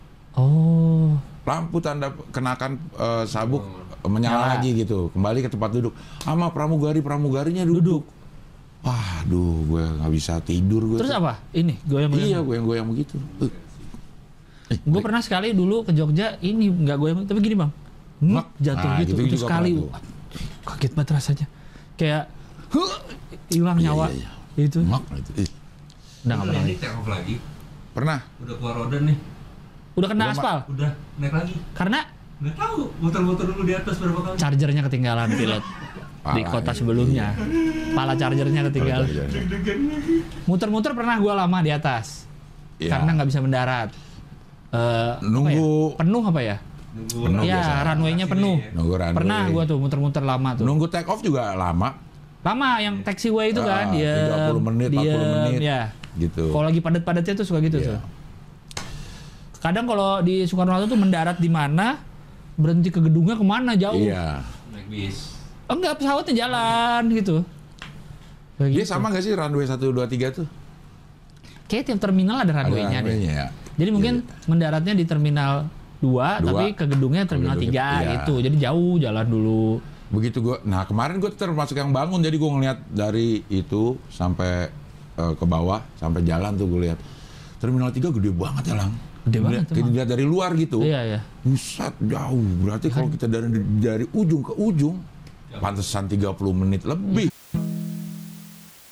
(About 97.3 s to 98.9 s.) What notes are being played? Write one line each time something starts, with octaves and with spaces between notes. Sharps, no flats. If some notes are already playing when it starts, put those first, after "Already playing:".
E3 G#3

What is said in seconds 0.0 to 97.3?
Oh. Lampu tanda kenakan eh, sabuk eh, menyala Nyala. lagi gitu. Kembali ke tempat duduk. Sama pramugari pramugarinya duduk. Waduh, gue nggak bisa tidur gue. Terus apa? Ini goyang-goyang. Iya, gue yang goyang begitu. Eh, eh, Gue pernah sekali dulu ke Jogja, ini nggak goyang, tapi gini bang, ngek jatuh Nah, gitu, gitu itu juga sekali, pernah Wah, kaget banget rasanya, kayak huh, hilang Iya, nyawa, iya, itu, Mak, udah nggak pernah, Ini take off lagi. Pernah? Udah keluar roda nih. Udah kena Udah, aspal, Udah naik lagi. karena Nggak tahu. Muter-muter dulu di atas berapa kali. chargernya ketinggalan pilot di kota sebelumnya, pala chargernya ketinggalan, muter-muter pernah gue lama di atas, Iya. karena nggak bisa mendarat, Eh, apa Nunggu- ya? penuh apa ya? Nunggu Penuh biasa. runway-nya penuh. Nunggu runway. Pernah gue tuh muter-muter lama tuh. Nunggu take off juga lama. Lama yang taxiway itu kan Ah, dia 30 menit, 40 menit. Ya. Gitu. Kalau lagi padat-padatnya tuh suka gitu Iya. tuh. Kadang kalau di Soekarno Hatta tuh mendarat di mana, berhenti ke gedungnya ke mana jauh. Iya. naik bis. Enggak pesawatnya jalan gitu. Kayak Dia gitu. sama gak sih runway 1, 2, 3 tuh? Kayak tiap terminal ada Ada runway-nya deh. runway-nya ya? Jadi mungkin Iya. mendaratnya di terminal 2, Dua. tapi ke gedungnya terminal Ke 3 gedung- iya. gitu. Jadi jauh jalan dulu. Begitu gue, nah kemarin gue termasuk yang bangun, jadi gue ngeliat dari itu sampai eh, ke bawah, sampai jalan tuh gue lihat. Terminal 3 gede banget ya lang. Gede banget, Dilihat- dilihat dari luar gitu. Iya, iya. Buset, jauh. Berarti kalau kita dari dari ujung ke ujung, pantesan 30 menit Ya lebih.